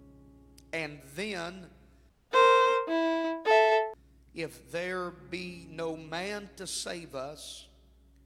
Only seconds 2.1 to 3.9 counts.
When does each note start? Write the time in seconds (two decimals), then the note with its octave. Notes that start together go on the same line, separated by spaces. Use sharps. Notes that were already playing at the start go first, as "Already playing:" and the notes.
2.33 A#4 C5
2.88 E4
3.46 A4 E5